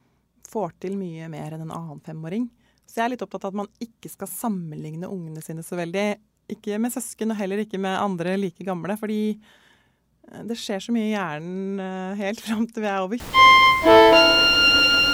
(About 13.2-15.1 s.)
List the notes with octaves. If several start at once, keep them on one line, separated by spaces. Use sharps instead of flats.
C6
E4 A4
F6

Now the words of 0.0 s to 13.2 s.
får til mye mer enn en annen femåring. Så jeg er litt opptatt av at man ikke skal sammenligne ungene sine så veldig ikke med søsken og heller ikke med andre like gamle. Fordi eh, det skjer så mye i hjernen eh, helt fram til vi er over